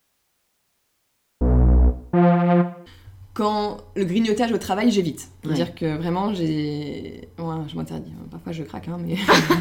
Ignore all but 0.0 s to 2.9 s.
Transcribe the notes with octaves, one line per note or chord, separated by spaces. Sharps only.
B1
F3